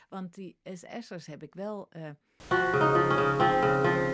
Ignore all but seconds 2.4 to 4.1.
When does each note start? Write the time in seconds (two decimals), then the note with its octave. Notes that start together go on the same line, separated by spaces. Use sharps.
2.51 F3 F#4
2.73 C#3
2.81 D#4
2.95 F3
3.10 C#4
3.18 C#3
3.40 F3 C4
3.62 C#3
3.84 F3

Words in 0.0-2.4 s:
Want die SS'ers heb ik wel eh,